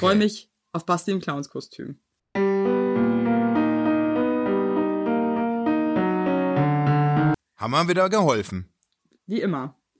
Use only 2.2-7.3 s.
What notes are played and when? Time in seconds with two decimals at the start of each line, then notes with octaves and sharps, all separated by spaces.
2.35 G3
2.65 B3
2.95 A#2
3.25 A#3
3.55 D#4
3.85 D#4
4.16 B3
4.46 G3
4.76 D#4
5.06 A#3
5.36 A#3
5.66 D#4
5.96 F#3
6.26 C#4
6.56 D3
6.86 D3
7.16 D#3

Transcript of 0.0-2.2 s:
Freue mich auf Basti im Clownskostüm.